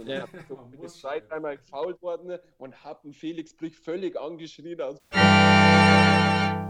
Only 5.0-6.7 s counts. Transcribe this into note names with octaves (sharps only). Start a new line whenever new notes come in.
G2 E3 A4 D5 G5 F6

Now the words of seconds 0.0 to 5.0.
Und ja. dann so, das schreit einmal gefault worden und hat einen Felix Brich völlig angeschrien aus